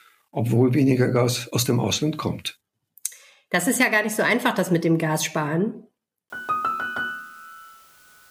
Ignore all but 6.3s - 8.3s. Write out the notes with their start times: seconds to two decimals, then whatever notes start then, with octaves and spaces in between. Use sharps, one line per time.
6.32 F#6
6.49 D#6
6.65 E6
6.80 F#6
6.96 F#6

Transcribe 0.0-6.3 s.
obwohl weniger Gas aus dem Ausland kommt. Das ist ja gar nicht so einfach, das mit dem Gas sparen.